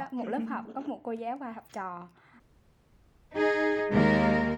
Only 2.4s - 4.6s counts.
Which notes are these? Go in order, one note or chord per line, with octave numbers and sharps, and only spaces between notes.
D#4 G#4
D#2 G#3 A#3 A#4